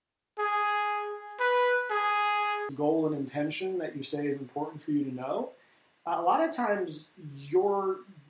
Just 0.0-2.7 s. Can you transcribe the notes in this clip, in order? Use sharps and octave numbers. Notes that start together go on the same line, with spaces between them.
G#4
B4
G#4